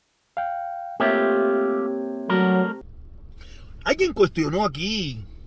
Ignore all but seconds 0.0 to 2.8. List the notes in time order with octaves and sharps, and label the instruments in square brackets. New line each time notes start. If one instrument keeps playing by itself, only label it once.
[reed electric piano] F5 G5
[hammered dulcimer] C3 [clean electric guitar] A3 F4 G4 [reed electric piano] A#3 C#5 G#6
[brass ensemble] F#3 [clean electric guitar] G3 A3 A#4